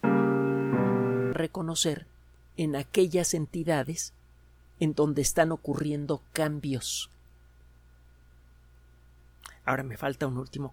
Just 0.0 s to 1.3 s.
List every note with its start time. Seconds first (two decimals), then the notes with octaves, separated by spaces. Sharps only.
0.03 C#3 G3 A#3
0.73 B2 G3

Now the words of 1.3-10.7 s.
reconocer en aquellas entidades en donde están ocurriendo cambios Ahora me falta un último